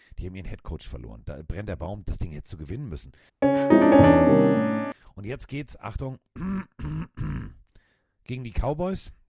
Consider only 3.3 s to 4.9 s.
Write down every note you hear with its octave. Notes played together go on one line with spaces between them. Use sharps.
C#3 C#4
F3 G#3 C4 D#4 E4
D4
C#4
E2
D4
C3 D#3 G3 A#3
A2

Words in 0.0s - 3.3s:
die haben ihren Headcoach verloren. Da brennt der Baum, das Ding jetzt zu gewinnen müssen.